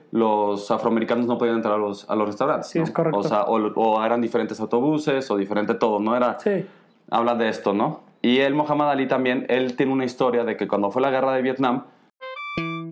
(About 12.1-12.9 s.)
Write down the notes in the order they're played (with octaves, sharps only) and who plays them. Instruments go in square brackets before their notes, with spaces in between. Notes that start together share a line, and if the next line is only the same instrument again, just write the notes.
[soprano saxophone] C5
D6
[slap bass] E3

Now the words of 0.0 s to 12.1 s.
los afroamericanos no podían entrar a los, a los restaurantes. Sí, ¿no? es correcto. O, sea, o, o eran diferentes autobuses o diferente todo, ¿no? Era, Sí, habla de esto, ¿no? Y él, Muhammad Ali también, él tiene una historia de que cuando fue la guerra de Vietnam,